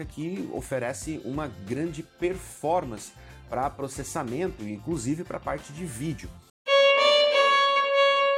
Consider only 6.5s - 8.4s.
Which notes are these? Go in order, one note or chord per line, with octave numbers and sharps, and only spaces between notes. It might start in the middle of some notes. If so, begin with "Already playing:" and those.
C#5
D5
C#5
C#5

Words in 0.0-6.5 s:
que oferece uma grande performance para processamento, inclusive para parte de vídeo.